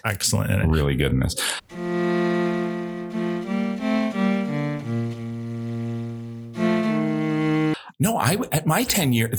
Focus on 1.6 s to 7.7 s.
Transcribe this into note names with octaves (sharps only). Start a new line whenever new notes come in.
F3 A3
F3 A3
G3 A#3
A3 C4
G3 A#3
D3
A#2
A#2
F3 A3
D#3